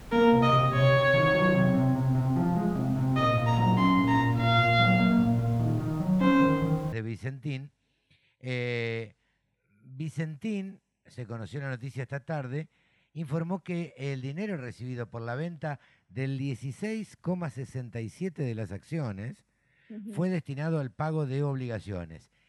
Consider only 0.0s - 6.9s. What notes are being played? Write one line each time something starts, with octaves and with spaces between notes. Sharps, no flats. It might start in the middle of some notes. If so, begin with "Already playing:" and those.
A#3 A#4
C3
D#5
C3
C3 C#5
C3
D#3
F#3
C3
C3
C3
C3
F3
G#3
C3
C3
A#2 D#5
A#2
A#5
F#3
C#4 C6
A#2
A#5
A#2
A#2 F5
A#2
F#3
A#3
A#2
A#2
D#3
D#3
F#3
C#4 C5
D#3
D#3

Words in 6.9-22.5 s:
de Vicentín, eh, Vicentín, se conoció la noticia esta tarde, informó que el dinero recibido por la venta del 16,67 de las acciones fue destinado al pago de obligaciones.